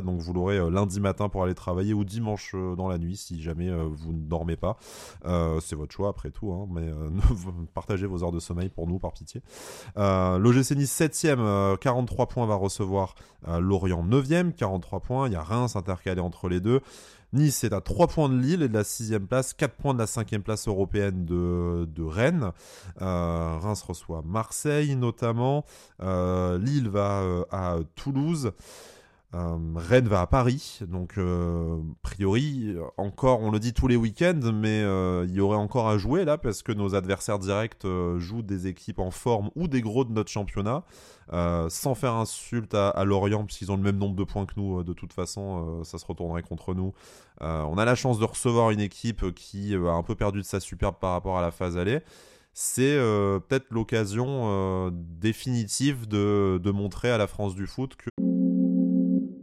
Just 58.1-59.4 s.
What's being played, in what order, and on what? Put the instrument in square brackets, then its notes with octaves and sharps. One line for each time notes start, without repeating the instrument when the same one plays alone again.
[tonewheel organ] F#3 A3 C4